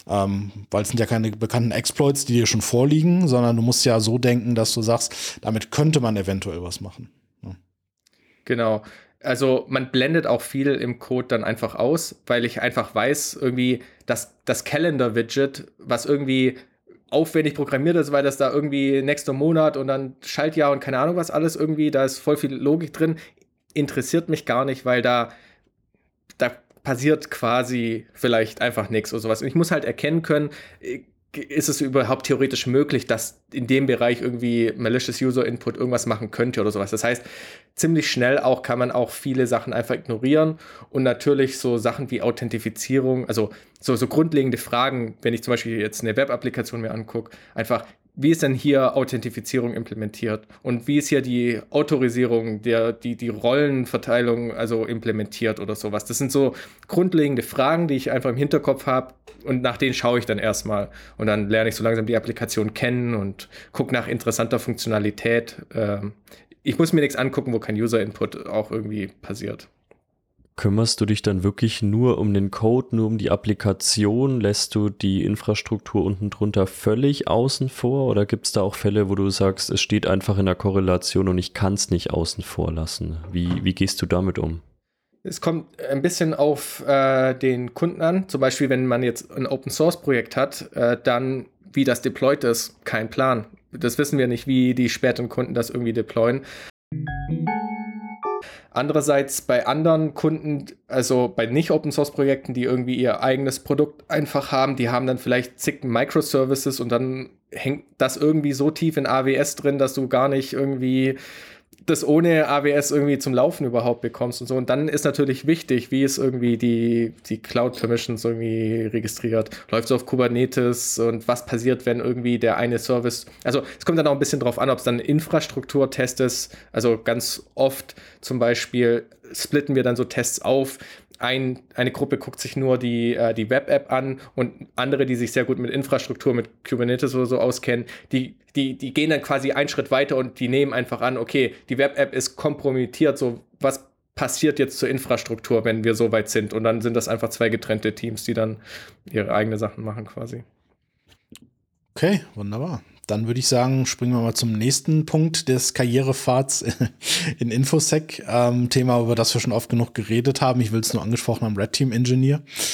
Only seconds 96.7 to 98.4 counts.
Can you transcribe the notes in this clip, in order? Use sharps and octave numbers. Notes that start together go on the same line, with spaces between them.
C3 D#3
G1 C#3 F#5 G#6
D#3 E3 B3
G#3 A3 F#5 G#5 A5 C#7
F#4 G#4 A5 D6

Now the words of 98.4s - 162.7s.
Andererseits bei anderen Kunden, also bei nicht Open Source Projekten, die irgendwie ihr eigenes Produkt einfach haben, die haben dann vielleicht zig Microservices und dann hängt das irgendwie so tief in AWS drin, dass du gar nicht irgendwie das ohne AWS irgendwie zum Laufen überhaupt bekommst und so. Und dann ist natürlich wichtig, wie ist irgendwie die, die Cloud Permissions irgendwie registriert. Läuft es auf Kubernetes und was passiert, wenn irgendwie der eine Service, also es kommt dann auch ein bisschen drauf an, ob es dann Infrastrukturtest ist. Also ganz oft zum Beispiel splitten wir dann so Tests auf ein, eine Gruppe guckt sich nur die, äh, die Web-App an und andere, die sich sehr gut mit Infrastruktur, mit Kubernetes oder so auskennen, die, die, die gehen dann quasi einen Schritt weiter und die nehmen einfach an, okay, die Web-App ist kompromittiert, so was passiert jetzt zur Infrastruktur, wenn wir so weit sind. Und dann sind das einfach zwei getrennte Teams, die dann ihre eigenen Sachen machen quasi. Okay, wunderbar. Dann würde ich sagen, springen wir mal zum nächsten Punkt des Karrierepfads in Infosec. Ähm, Thema, über das wir schon oft genug geredet haben. Ich will es nur angesprochen haben, Red Team Engineer.